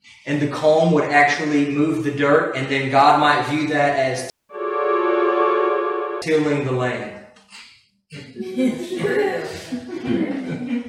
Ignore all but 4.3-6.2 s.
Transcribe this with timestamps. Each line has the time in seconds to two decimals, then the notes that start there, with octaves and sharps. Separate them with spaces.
4.54 F4 F#4 G#4 A4 C#5 D5